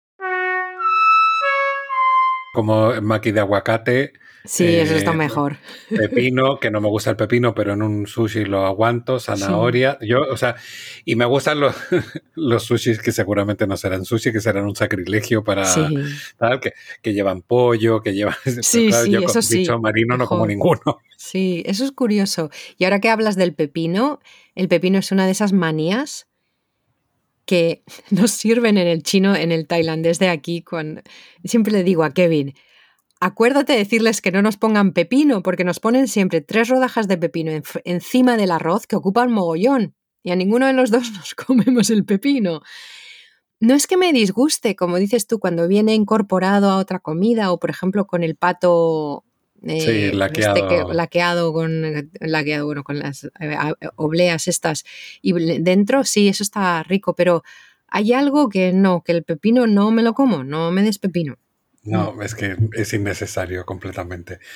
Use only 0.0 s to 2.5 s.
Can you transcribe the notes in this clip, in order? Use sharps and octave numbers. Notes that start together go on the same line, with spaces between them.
F#4
E6
C#5
C6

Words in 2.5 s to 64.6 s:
como maqui de aguacate, Sí, Eh, eso está mejor. pepino, que no me gusta el pepino, pero en un sushi lo aguanto, zanahoria. Yo, o sea, y me gustan los, los sushis que seguramente no serán sushi, que serán un sacrilegio para Sí. tal, que, que llevan pollo, que llevan. Sí, sí, yo con eso sí, bicho marino no como ninguno. Sí, eso es curioso. Y ahora que hablas del pepino, el pepino es una de esas manías que nos sirven en el chino, en el tailandés de aquí. Con... Siempre le digo a Kevin, acuérdate de decirles que no nos pongan pepino, porque nos ponen siempre tres rodajas de pepino encima del arroz que ocupan mogollón. Y a ninguno de los dos nos comemos el pepino. No es que me disguste, como dices tú, cuando viene incorporado a otra comida o, por ejemplo, con el pato Sí, eh, laqueado. este que- laqueado con laqueado, bueno, con las eh, obleas estas y dentro sí eso está rico pero hay algo que no que el pepino no me lo como no me des pepino No, es que es innecesario completamente.